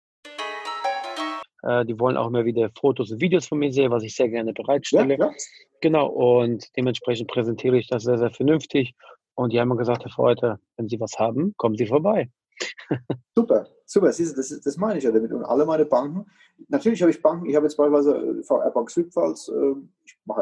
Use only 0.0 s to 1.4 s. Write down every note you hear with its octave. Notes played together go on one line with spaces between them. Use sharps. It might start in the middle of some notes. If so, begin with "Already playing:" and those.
D4
A3 G#4 D#5 B5
A#5 E6
C4 C#5 G5
F4 E5
D#4 E5 C#6